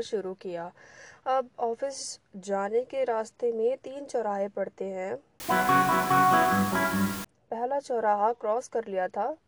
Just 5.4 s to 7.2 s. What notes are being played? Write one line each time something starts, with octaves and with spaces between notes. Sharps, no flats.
F#3 B3 E4
C#3 F#4
F#3 B3 E4
C#3 F#4
F#3 B3 E4
G2
F#3 C#4 E4
G2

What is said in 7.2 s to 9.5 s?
पहला चौराहा क्रॉस कर लिया था,